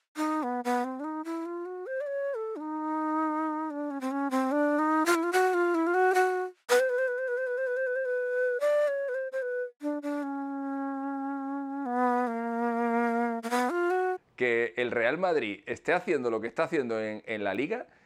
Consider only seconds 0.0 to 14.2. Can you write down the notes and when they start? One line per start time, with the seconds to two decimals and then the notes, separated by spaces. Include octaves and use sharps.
0.17 D#4
0.43 B3
0.65 B3
0.84 C4
1.00 D4
1.04 D#4
1.25 E4
1.46 F4
1.66 F#4
1.86 C5
2.01 D5
2.07 C#5
2.35 A4
2.56 D4
2.61 D#4
3.70 D4
3.91 C#4
4.01 C4
4.11 C#4
4.31 C4
4.52 D4
4.79 D#4
5.06 F4
5.15 E4
5.23 F4
5.33 F#4
5.54 F4
5.75 E4
5.87 F4
5.94 F#4
6.12 G4
6.14 F#4
6.70 B4
6.80 C5
6.89 B4
6.98 C5
7.08 B4
7.18 C5
7.28 B4
7.38 C5
7.47 B4
7.58 C5
7.67 B4
7.77 C5
7.87 B4
7.96 C5
8.05 B4
8.60 D5
8.88 C#5
9.09 B4
9.14 C5
9.32 C5
9.42 B4
9.82 D4
10.02 D4
10.23 C#4
11.86 B3
12.27 A#3
13.43 A#3
13.50 B3
13.70 F4
13.90 F#4